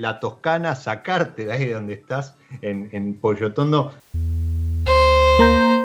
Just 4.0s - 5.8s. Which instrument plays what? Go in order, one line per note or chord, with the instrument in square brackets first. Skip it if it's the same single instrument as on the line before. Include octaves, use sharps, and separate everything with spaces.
[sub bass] E2
[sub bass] D2 [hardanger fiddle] C5
[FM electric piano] A#3 A#5 G6